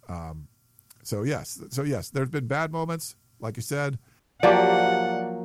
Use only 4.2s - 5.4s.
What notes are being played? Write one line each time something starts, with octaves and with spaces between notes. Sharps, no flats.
F3 F#3 A#3 G4 D5 F#5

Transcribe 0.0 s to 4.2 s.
Um, so yes, so yes, there's been bad moments, like you said,